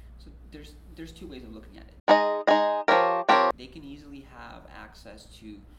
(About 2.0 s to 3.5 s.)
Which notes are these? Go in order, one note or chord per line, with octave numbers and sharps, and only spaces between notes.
G#3 D#4 G#4 D#5
G#3 D#4 G#4 D#5
F3 C4 G4 A#4 C#5
F3 C4 G4 A#4 C#5